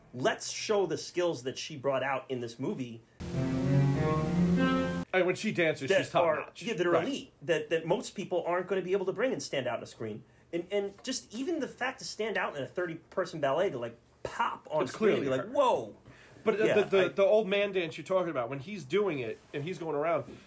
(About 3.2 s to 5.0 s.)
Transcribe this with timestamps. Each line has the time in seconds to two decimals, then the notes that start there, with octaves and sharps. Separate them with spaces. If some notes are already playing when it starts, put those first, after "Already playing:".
Already playing: F1
3.34 D#2 C3
3.55 F#3
3.65 C#3
3.75 C#3
3.95 F1 D#3
4.16 D#2
4.26 F3
4.36 F#3
4.57 A3 C4
4.77 F2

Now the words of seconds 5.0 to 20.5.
When she dances, that she's top are notch. yeah, that are Right. elite that that most people aren't going to be able to bring and stand out on a screen. And and just even the fact to stand out in a thirty person ballet to like pop on screen, clearly be like whoa. But the, Yeah, the, the, I- the old man dance you're talking about, when he's doing it and he's going around,